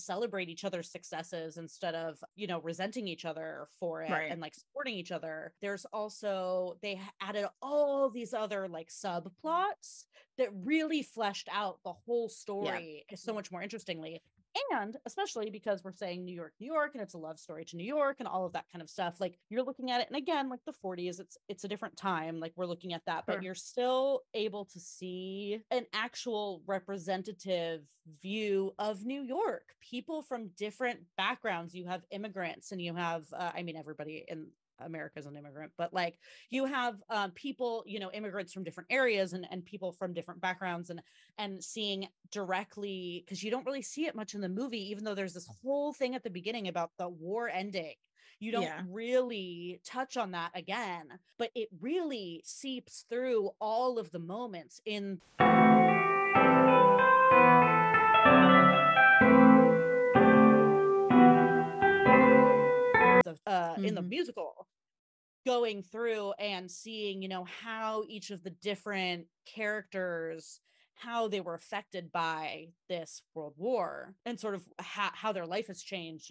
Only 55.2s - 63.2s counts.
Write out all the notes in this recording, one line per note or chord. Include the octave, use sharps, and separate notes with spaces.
E3 A3 C4 F#4
G4
E3 G3 C4 A4
B4
C5
E3 B3 B4
A4
A4
E5
D3 F#3 C4 D5
F#5
E5
E5
G5
E3 A3 C4 B4
D3 A3 C4 G4
E3 B3 F#4
G4
G4
D3 A3 C4 B4
C5
B4
A4
F#3 B3 B4